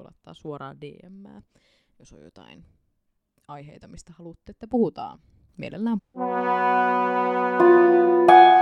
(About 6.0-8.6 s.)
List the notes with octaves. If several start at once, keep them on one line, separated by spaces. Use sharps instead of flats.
F#3 B3
F4
F#5 G#5 D#6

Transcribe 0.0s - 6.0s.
laittaa suoraan DM, jos on jotain aiheita, mistä haluatte, että puhutaan. Mielellään